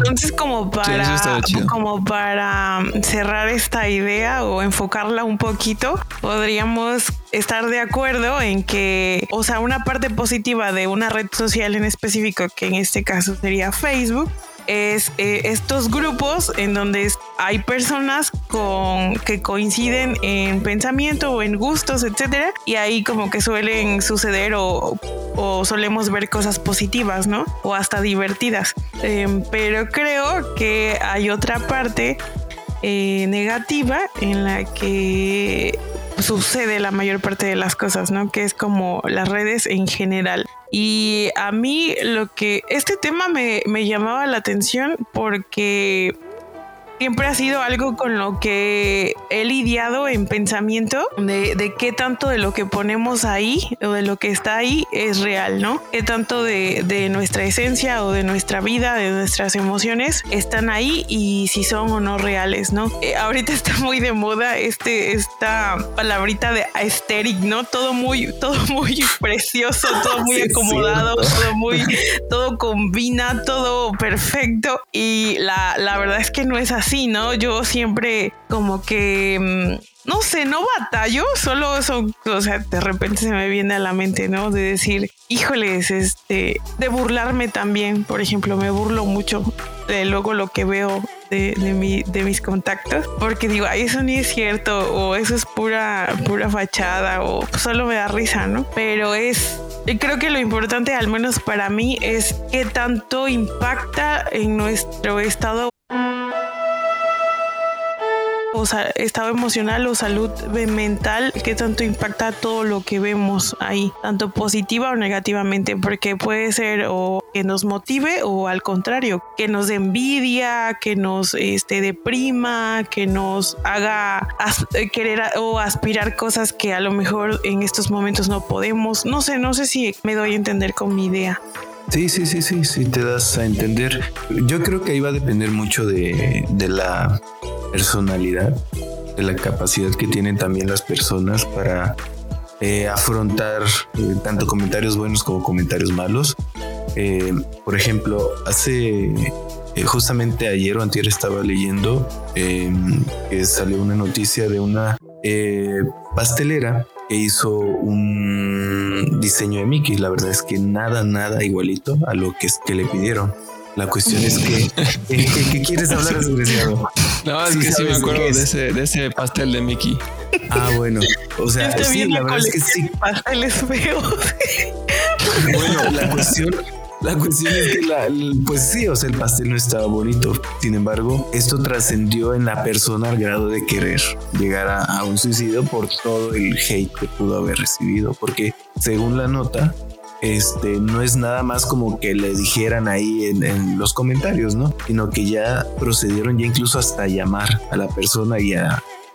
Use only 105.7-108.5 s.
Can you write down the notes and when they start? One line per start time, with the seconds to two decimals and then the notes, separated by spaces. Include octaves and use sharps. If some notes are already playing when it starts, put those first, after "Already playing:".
105.90 B3
106.33 E5
107.99 A4